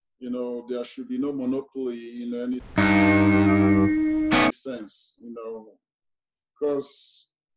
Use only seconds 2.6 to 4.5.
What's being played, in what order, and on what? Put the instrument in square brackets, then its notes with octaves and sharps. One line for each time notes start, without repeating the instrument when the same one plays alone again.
[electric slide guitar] G2 [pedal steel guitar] D#4
[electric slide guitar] A3 B3 C#4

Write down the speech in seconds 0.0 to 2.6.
You know, there should be no monopoly in any